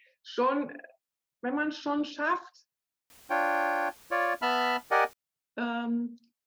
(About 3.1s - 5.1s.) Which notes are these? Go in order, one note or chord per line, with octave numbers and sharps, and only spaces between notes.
D4 F4 C#5 G5
F4 C#5 D5
B3 E5 A5 B5 F6
G4 A#4 D5 D#5 F#5 G#5